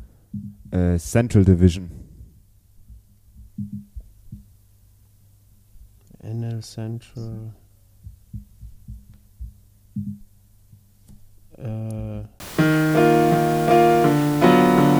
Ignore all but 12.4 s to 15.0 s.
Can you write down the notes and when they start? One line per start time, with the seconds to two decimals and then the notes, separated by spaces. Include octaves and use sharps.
12.58 D#3
12.95 A#3 F4
13.32 D#3
13.68 A#3 F4
14.04 D3
14.41 F#3 B3 F4
14.78 D3